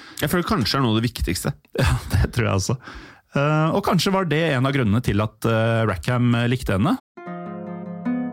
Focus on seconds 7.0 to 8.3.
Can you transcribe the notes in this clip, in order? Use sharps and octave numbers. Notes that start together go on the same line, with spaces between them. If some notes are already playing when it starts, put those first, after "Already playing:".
F4
F3 D#4
G#2
F3
F3
G#2 B3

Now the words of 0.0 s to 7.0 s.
Jeg føler kanskje er noe av det viktigste. Ja, det tror jeg også. Uh, og kanskje var det en av grunnene til at uh, Rackham likte henne.